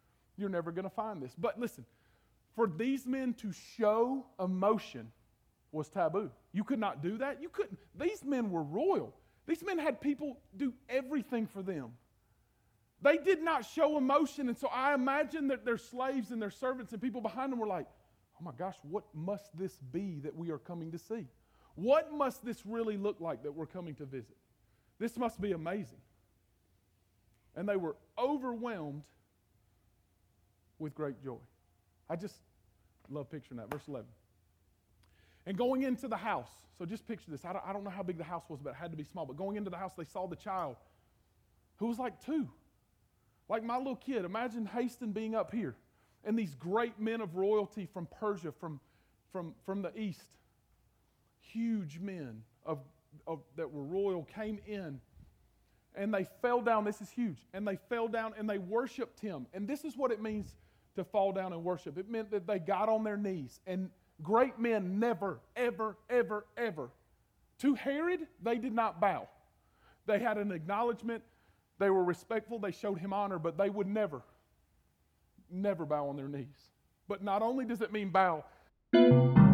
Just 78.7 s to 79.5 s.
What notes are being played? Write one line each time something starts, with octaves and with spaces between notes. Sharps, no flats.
A#3 B3 F4 B4 E5
C3
D#2 C3 D#3 E3 G3 A3